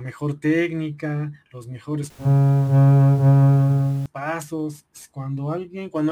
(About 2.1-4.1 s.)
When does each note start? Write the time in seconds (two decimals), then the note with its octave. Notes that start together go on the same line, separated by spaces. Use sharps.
2.21 C#3
2.71 C#3
3.21 C#3